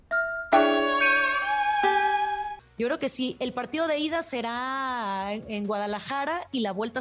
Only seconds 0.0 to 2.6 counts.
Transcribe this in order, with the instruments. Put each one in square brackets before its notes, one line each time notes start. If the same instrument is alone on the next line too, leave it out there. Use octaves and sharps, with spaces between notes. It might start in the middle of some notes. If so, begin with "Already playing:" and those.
[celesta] E5 F6
[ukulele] D4 E5 G5 [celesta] E4 G#4 [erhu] C#5
[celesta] G6 C#7 D#7
[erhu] G#5
[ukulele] G4